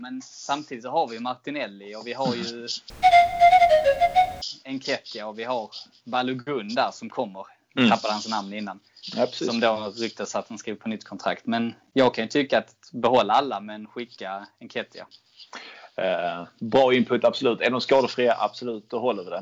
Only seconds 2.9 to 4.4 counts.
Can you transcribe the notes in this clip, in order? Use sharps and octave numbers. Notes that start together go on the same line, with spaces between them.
F#5
F5
F5
F#5
F5
D#5
C#5
F5
F#5